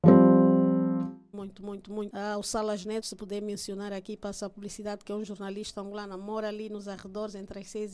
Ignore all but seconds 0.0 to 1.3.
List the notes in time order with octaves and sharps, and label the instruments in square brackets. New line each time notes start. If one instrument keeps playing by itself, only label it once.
[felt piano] F3 G3 C4